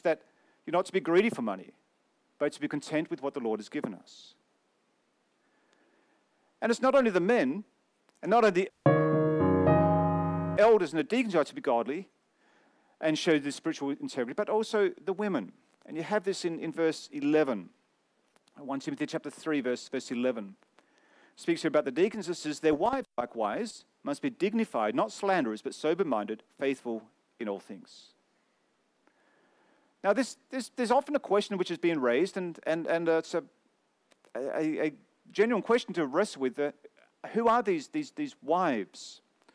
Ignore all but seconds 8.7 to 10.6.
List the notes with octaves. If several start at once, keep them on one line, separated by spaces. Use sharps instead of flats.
D#3 C#5
D#3
F#2
E3 D#5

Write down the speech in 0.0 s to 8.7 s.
that you're not to be greedy for money, but to be content with what the Lord has given us. And it's not only the men, and not only the